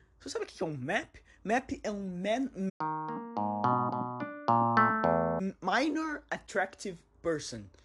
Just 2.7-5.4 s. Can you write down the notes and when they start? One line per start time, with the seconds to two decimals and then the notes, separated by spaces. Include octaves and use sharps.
2.80 D#3
3.08 A#3
3.37 G#2
3.64 B2
3.92 B2
4.20 D4
4.48 A#2
4.77 A3
5.04 E2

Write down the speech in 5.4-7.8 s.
minor attractive person.